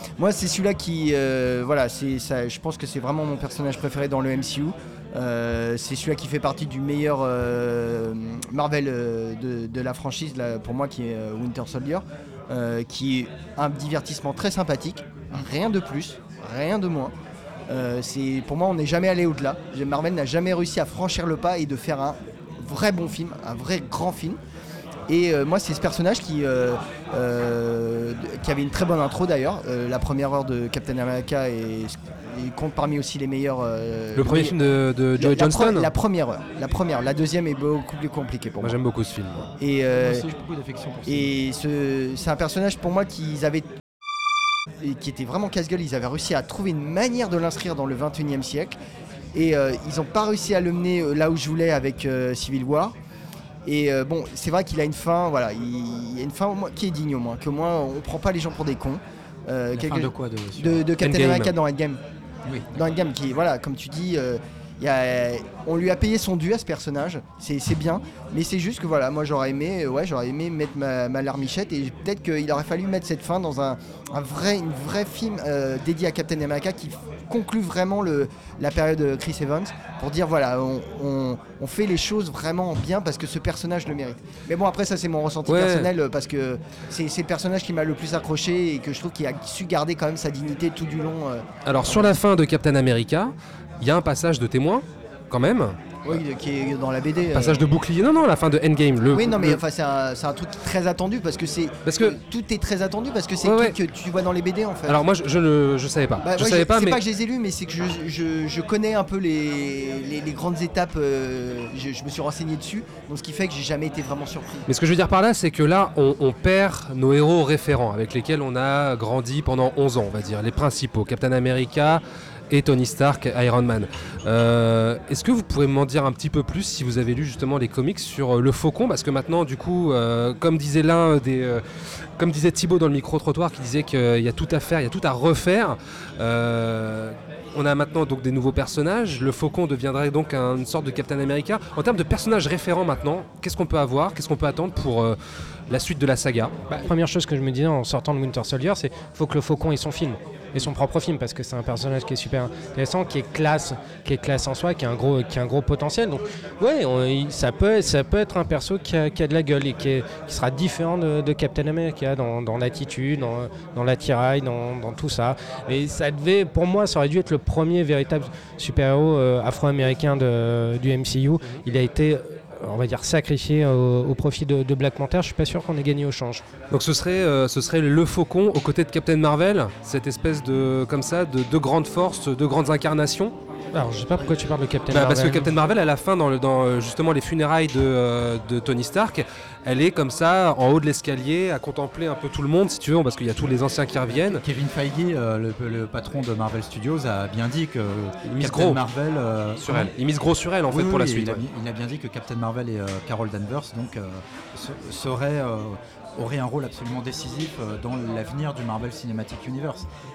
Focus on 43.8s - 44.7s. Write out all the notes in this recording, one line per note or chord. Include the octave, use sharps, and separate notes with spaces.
D6